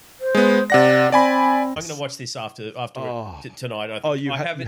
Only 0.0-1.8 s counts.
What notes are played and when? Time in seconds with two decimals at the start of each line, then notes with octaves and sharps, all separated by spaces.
0.21 C5
0.35 G#3 B3
0.70 C3 D5 F#5 A#6
1.12 C4 D5 G#5 B5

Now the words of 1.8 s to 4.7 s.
I'm going to watch this after after Oh. t- tonight. I, Oh, you I ha- you haven't.